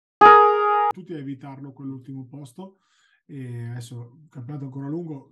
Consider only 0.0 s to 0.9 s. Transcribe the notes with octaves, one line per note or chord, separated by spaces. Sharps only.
G#4 A#4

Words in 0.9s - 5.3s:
tutti è evitarlo quell'ultimo posto. E adesso il campionato è ancora lungo,